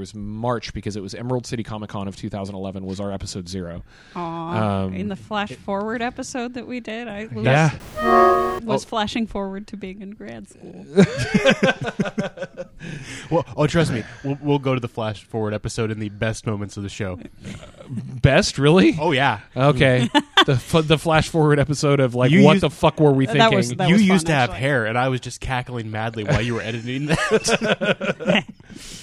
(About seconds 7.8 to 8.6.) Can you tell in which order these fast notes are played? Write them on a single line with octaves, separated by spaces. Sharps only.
D#5 A#3 F#4 F4 C#5